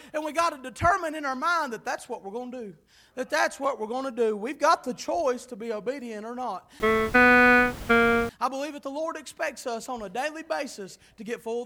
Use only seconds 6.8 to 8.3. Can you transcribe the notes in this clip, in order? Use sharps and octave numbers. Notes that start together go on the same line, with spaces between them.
A3
B3
A#3